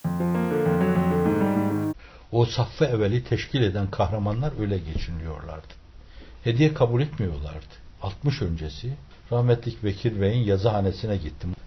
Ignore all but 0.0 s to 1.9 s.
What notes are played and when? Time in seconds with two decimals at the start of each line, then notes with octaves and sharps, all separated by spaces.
0.04 F2
0.20 F3
0.35 A#3
0.51 D3
0.66 F2
0.81 F#3
0.96 F2
1.10 D3
1.25 G#2
1.41 G3
1.55 G#2
1.70 D#3